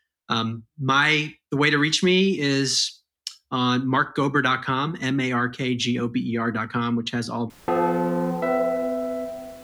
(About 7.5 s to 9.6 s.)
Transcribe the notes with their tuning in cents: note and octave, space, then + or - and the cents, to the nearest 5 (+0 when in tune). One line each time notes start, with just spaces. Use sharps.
F3 +0 B3 +45 A4 -25
C4 -45 B4 +0 E5 +5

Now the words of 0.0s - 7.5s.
Um, my The way to reach me is on markgober.com, M A R K G O B E R.com, which has all of